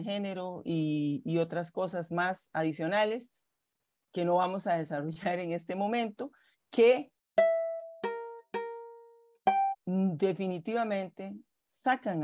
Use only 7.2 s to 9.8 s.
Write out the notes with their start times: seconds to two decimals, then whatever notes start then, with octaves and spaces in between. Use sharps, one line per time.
7.38 E5
8.04 A#4
8.54 A#4
9.47 G5